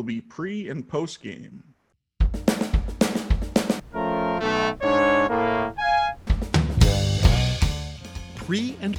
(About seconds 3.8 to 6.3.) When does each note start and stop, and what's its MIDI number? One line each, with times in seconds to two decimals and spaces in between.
3.94 4.35 53
3.94 4.35 57
3.94 4.35 61
3.94 4.35 70
4.40 4.69 35
4.40 4.69 57
4.82 5.25 44
4.82 5.25 62
4.82 5.25 73
5.29 5.67 45
5.29 5.67 58
5.79 6.09 77
5.79 6.09 80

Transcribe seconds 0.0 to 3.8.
be pre and post game.